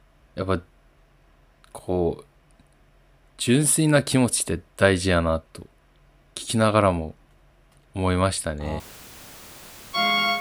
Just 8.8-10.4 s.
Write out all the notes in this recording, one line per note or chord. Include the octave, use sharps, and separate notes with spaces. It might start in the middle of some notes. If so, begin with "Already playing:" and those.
G#3 F5 C#6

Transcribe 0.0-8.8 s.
やっぱ、こう、純粋な気持ちって大事やなと、聞きながらも思いましたね。